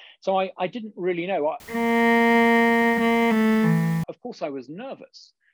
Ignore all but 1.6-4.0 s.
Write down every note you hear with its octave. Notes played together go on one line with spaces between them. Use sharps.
A#3
A#3
A3
E3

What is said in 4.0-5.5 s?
Of course, I was nervous,